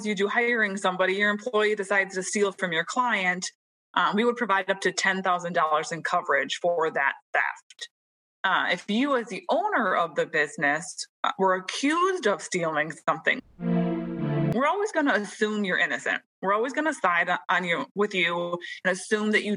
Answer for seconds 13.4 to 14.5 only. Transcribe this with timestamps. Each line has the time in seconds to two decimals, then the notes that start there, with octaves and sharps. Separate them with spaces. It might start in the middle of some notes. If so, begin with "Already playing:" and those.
13.57 F3 A#3 E4
14.15 D3 F3 A3 E4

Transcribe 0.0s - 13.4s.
as you do hiring somebody, your employee decides to steal from your client, um, we would provide up to $10,000 in coverage for that theft. Uh, if you, as the owner of the business, uh, were accused of stealing something,